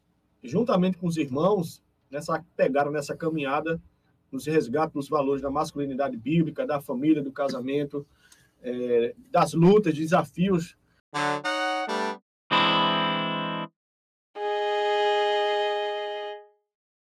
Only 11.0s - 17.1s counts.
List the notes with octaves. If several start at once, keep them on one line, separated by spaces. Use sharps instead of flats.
D3 F#3
D#4 C#5 F#5
G3 A3 B3 D4
E3 G#3 C4 D4 E4
G#4 D#5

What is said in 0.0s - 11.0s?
juntamente com os irmãos, nessa pegada, nessa caminhada, nos resgate dos valores da masculinidade bíblica, da família, do casamento, é, das lutas, desafios